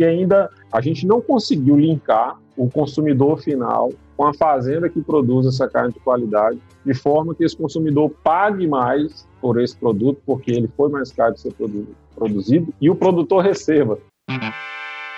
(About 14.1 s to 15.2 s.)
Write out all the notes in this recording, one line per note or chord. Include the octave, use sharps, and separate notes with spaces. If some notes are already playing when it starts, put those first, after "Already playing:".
C3 D4 A4 C5 G5
A2